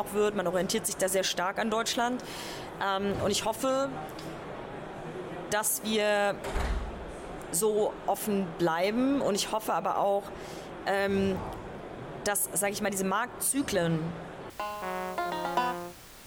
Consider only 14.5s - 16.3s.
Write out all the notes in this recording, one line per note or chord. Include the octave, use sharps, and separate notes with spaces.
G#3
F#3
F4
F3
D#4
C#4
B3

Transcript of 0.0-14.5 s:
auch wird. Man orientiert sich da sehr stark an Deutschland. Ähm, und ich hoffe, dass wir so offen bleiben und ich hoffe aber auch, ähm, dass, sage ich mal, diese Marktzyklen